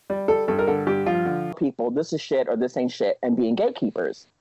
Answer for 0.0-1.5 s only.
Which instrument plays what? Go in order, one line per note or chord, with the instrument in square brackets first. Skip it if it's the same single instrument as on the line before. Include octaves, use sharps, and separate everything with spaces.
[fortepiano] G3
G3 A4
G2 A4
A#4
D3 A4
G2 G4
F3 F4
D3